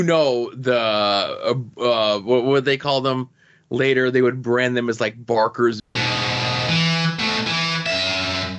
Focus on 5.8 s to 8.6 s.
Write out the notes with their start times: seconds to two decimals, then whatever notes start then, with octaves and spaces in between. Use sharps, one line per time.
5.96 G#2 B2
6.68 E3
7.19 B2 A3
7.47 E3
7.86 F#2 E5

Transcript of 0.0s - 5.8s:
know the uh, uh what would they call them later they would brand them as like barker's